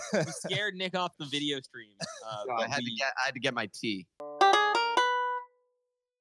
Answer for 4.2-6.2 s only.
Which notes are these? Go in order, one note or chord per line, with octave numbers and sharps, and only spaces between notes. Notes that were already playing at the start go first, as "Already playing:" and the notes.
Already playing: D3
G4
G#4
A#4
B4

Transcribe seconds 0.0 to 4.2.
We scared Nick off the video stream. Uh, So I but had to get, I had to get my tea.